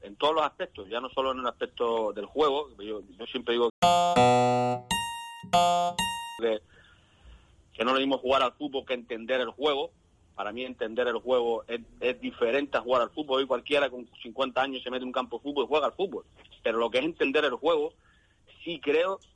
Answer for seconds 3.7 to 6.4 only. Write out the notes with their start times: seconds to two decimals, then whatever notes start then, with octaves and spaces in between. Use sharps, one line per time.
3.83 F3
4.16 B2
4.91 A#5
5.53 F3
5.99 A#5